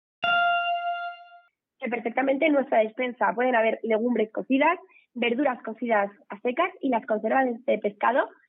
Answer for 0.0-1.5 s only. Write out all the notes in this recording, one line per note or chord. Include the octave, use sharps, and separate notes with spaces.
F5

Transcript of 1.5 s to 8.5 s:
que perfectamente en nuestra despensa pueden haber legumbres cocidas, verduras cocidas a secas y las conservas de pescado